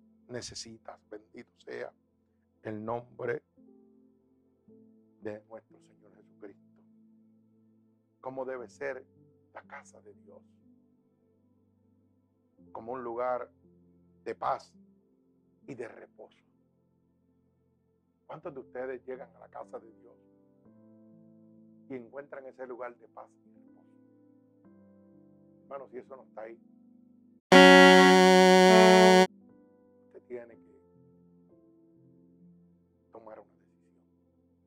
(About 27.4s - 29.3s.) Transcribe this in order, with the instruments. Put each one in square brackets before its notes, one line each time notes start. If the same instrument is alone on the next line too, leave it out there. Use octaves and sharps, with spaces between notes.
[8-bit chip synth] F#3 [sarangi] C#4
[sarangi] A3